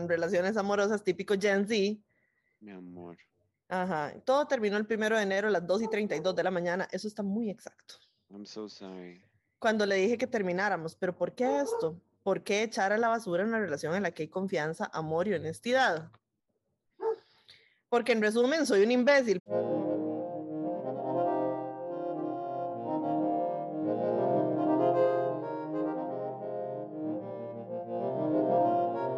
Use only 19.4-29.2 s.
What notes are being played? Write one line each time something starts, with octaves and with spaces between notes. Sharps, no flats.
A#2 F3 G#3
D#3 F3
G3
D#3
F3 G#3
A#2
F3
D#3
D#3
F3 G3 A#3
G3 A#3
C3
G#3 C4
C3 A#3 C#4
C4 D#4
F3
C#4 F4
C3 D#4 G4
F3
F3
F3
D#3 C#4 F4
D#3
G4
C3 C#4 F4
C3
F3
A#2
D#3 C4 D#4
D#3 A#3 C#4
F3 G3 A#3
F3
D#3
D#3
A#2 F3 G#3
F3 G#3
C3 G3
G#3
D#3 G3
D#3 G3
C#4 F4
C3 D#4 G4
F3 F4 G#4
F3 G#4 C5
C3
D#3
D#3 A#4 C#5
D#3
F3 G#4 C5
G4 A#4
F3
C4 D#4
C3 G#3 C4
C3
C3 F3 G#3
C3
D#3
D#3
A#2 G3
F3
A#2 G3
A#2
A#2
A#2 F3
A#2 F3
C3 G3
D#3 G3
C3 F3 G#3
F3 G3 A#3
D#4
A#2 C#4 F4
A#2
C3 A#4 C#5